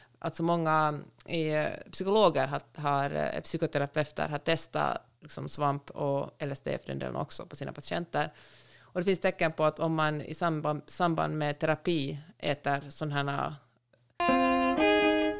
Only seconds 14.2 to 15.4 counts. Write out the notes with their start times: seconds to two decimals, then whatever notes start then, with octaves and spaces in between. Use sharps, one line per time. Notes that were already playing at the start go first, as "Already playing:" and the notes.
Already playing: F4
14.29 C4
14.78 D#4 G#4
15.02 D#4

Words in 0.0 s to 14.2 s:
alltså många eh, psykologer har, har, eh, psykoterapeuter har testat liksom svamp och LSD för den delen också på sina patienter. Och det finns tecken på att om man i samband, samband med terapi äter sådana